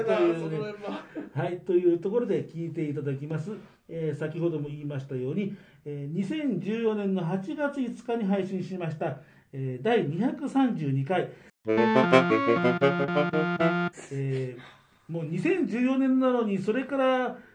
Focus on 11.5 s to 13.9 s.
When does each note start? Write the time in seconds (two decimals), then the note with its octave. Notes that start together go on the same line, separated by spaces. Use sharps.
11.67 A2
11.77 A#2 A3
11.95 C3
12.03 F3
12.12 C3
12.30 A2 C#4
12.47 A#2
12.56 F3
12.64 B2
12.81 C#3 F3
12.99 C#3
13.08 F3
13.16 D3
13.33 D#3 F3
13.59 E3 F3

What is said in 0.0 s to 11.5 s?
うねはい、というところで聞いていただきます。えー先ほども言いましたように、えー2014年の8月5日に配信しました、えー第232回、